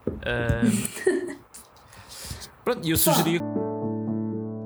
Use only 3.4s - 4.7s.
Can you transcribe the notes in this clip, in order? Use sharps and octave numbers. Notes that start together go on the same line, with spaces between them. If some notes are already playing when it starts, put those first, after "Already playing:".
Already playing: A2 D4
A3
A2
A2
A3